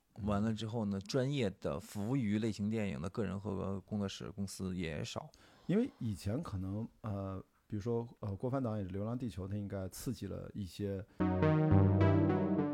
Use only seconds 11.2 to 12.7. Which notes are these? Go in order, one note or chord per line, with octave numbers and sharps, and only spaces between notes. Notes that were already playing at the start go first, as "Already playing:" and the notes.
Already playing: F#2 F#3 D#4
D#3
G2
G2 E4
F#3
D3